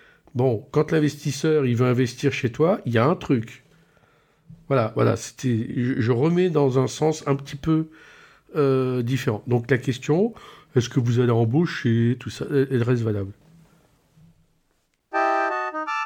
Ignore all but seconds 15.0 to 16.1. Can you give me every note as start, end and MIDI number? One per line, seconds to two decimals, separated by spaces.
15.14 15.48 64
15.14 15.48 67
15.14 15.48 75
15.14 15.48 79
15.14 15.48 81
15.50 15.68 66
15.50 15.68 75
15.50 15.68 81
15.73 15.83 63
15.87 16.03 81
15.87 16.03 86
15.87 16.03 88
15.87 16.03 89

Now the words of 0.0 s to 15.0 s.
Bon, quand l'investisseur, il veut investir chez toi, il y a un truc. Voilà, voilà, je, remets dans un sens un petit peu euh, différent. Donc la question, est-ce que vous allez embaucher, tout ça, elle reste valable?